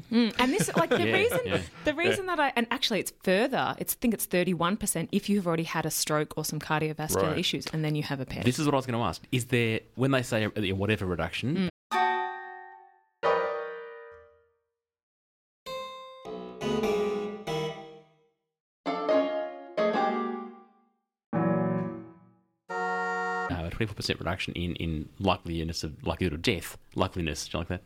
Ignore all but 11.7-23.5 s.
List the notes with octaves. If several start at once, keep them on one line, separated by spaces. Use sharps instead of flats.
F#4 G5 A5 D#6
A#4 B4 D5 D#5 G5 C#6
C5
B1
D2 B2 G#3 B3
B1 G#2 G3 G#3 D6
D#3 G3 E4
D4 A4 F5
C#4 F4 D#5
A3 G#4 D#5
G#3 A#3 F#4 G4
A#2 E3 F#3
F#3 A#4